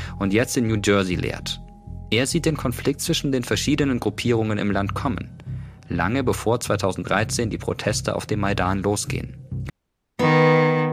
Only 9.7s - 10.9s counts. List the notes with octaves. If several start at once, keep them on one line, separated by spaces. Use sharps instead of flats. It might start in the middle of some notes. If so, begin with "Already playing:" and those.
D#3 B3